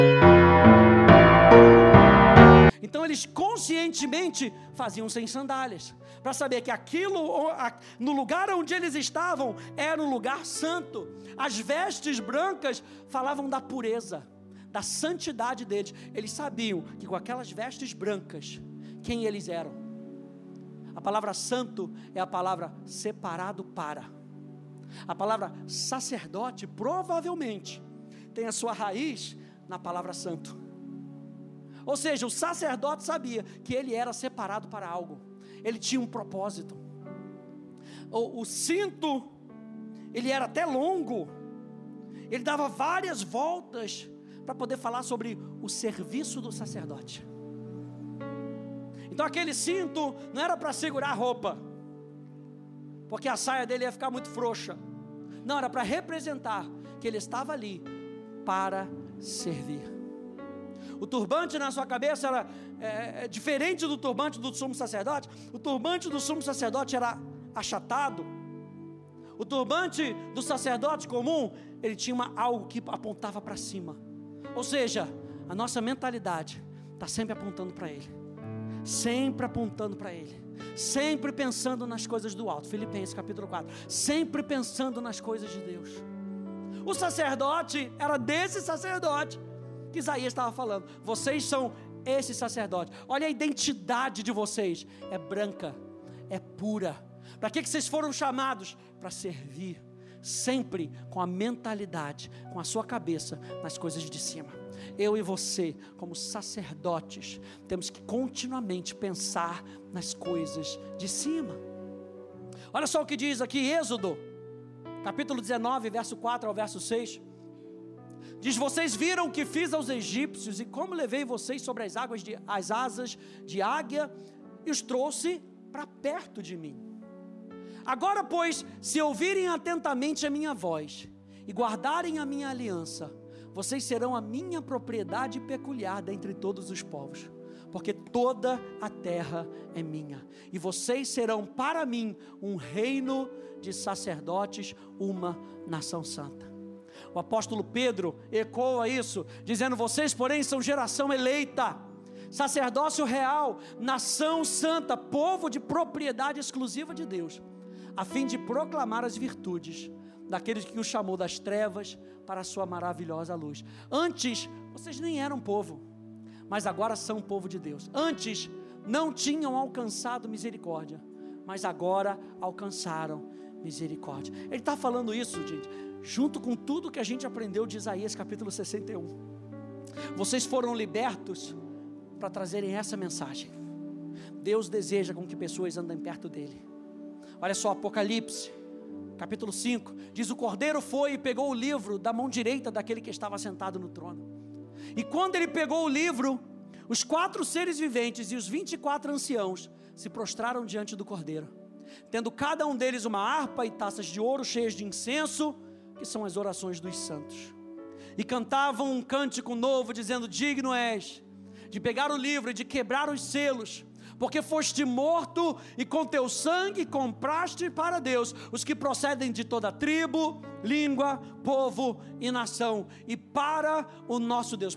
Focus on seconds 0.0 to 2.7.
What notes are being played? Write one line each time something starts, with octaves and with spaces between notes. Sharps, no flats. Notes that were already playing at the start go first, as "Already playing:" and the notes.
Already playing: C#3 B4
F2
A2
A1
A#2 A#4
C2
D#2 F#4